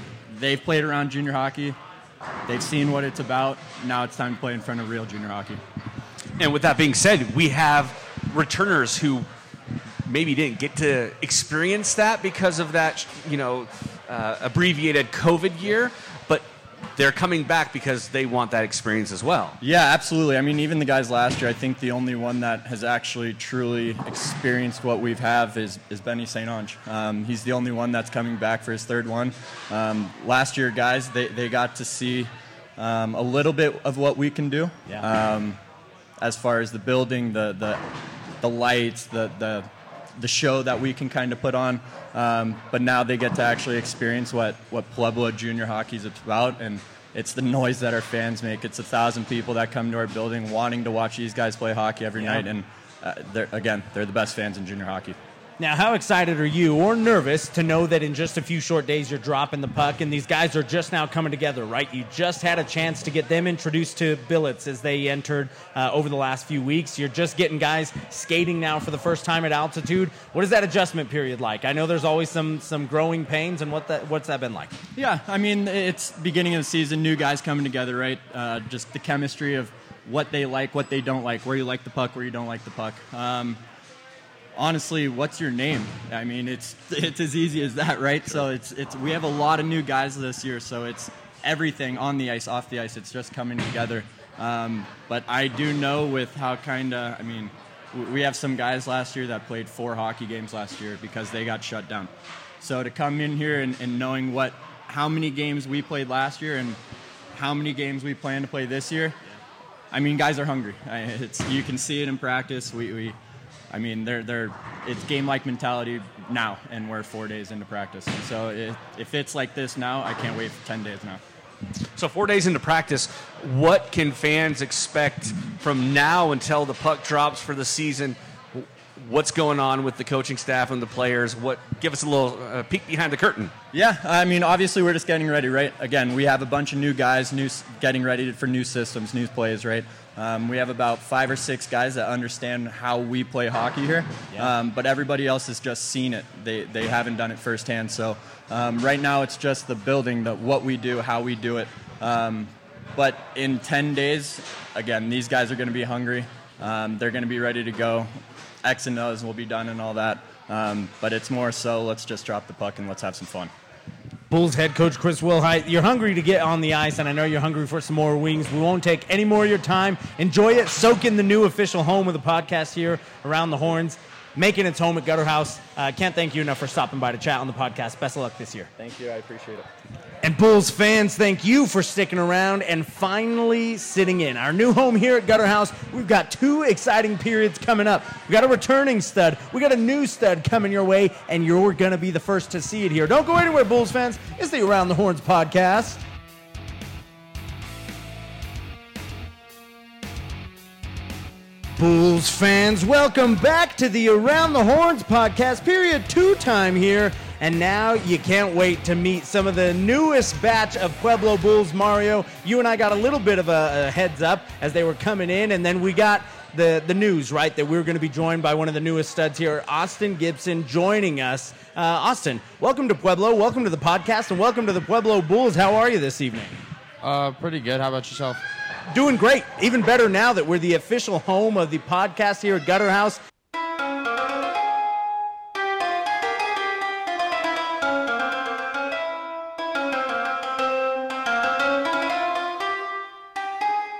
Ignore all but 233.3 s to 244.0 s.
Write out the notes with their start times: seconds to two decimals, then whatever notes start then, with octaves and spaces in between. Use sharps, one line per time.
233.54 E4
233.79 C#4
234.05 A#3
234.17 C4
234.29 C#4
234.42 F4
234.55 G#4
235.55 G4
235.80 F4
236.06 G#4
236.22 G4 A#4
236.40 G#4
236.56 G4
236.81 G4
237.07 F4
237.19 F4
237.32 E4
237.44 E4
237.56 E4
237.82 C#4
238.07 A#3
238.19 C4
238.32 C4
238.46 A#3
238.58 C4
238.74 C#4
238.92 E4
239.58 E4
239.75 C#4
239.92 C4
240.09 A#3
240.25 C4
240.43 C4
240.59 C4
241.10 C4
241.26 A#3
241.43 C4
241.59 C#4
241.85 E4
241.93 C#4
242.02 E4
242.10 F4
242.35 F4
242.60 G4
243.36 G4
243.61 G#4